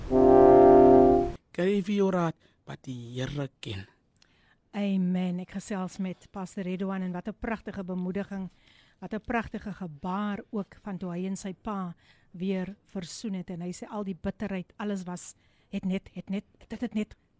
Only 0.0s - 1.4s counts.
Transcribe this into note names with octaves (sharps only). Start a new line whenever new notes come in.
C3 C4 D4 F4 G4